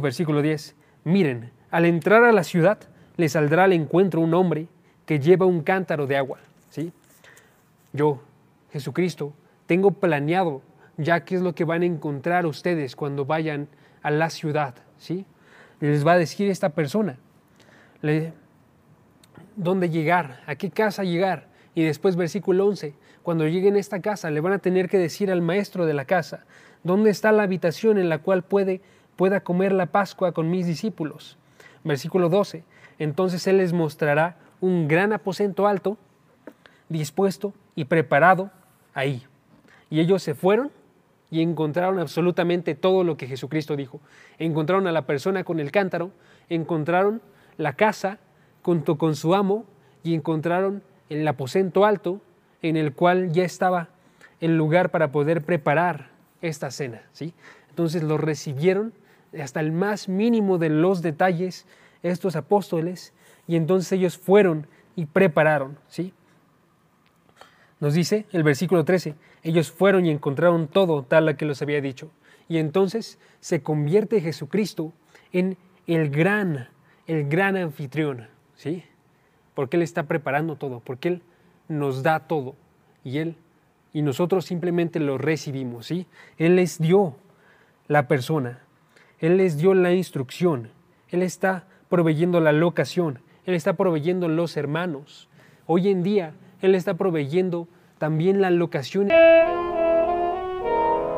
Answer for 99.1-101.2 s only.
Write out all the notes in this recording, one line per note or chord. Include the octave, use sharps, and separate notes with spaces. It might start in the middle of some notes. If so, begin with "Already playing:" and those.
Already playing: E4
B2 G#3 B3 F4
E4
F4
F#4
E2 C#3 E3 G#3 B3 A#4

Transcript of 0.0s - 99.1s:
versículo 10, miren, al entrar a la ciudad le saldrá al encuentro un hombre que lleva un cántaro de agua, ¿sí? Yo, Jesucristo, tengo planeado ya qué es lo que van a encontrar ustedes cuando vayan a la ciudad, ¿sí? Les va a decir esta persona dónde llegar, a qué casa llegar. Y después versículo 11, cuando lleguen a esta casa le van a tener que decir al maestro de la casa, ¿dónde está la habitación en la cual puede, pueda comer la Pascua con mis discípulos? Versículo 12, entonces Él les mostrará un gran aposento alto, dispuesto y preparado ahí. Y ellos se fueron y encontraron absolutamente todo lo que Jesucristo dijo. Encontraron a la persona con el cántaro, encontraron la casa junto con su amo y encontraron el aposento alto en el cual ya estaba el lugar para poder preparar esta cena. ¿sí? Entonces lo recibieron hasta el más mínimo de los detalles estos apóstoles y entonces ellos fueron y prepararon. ¿sí? Nos dice el versículo 13, ellos fueron y encontraron todo tal a que los había dicho. Y entonces se convierte Jesucristo en el gran, el gran anfitrión. ¿sí? Porque Él está preparando todo, porque Él nos da todo y Él y nosotros simplemente lo recibimos, ¿sí? Él les dio la persona, Él les dio la instrucción, Él está proveyendo la locación, Él está proveyendo los hermanos. Hoy en día Él está proveyendo también la locación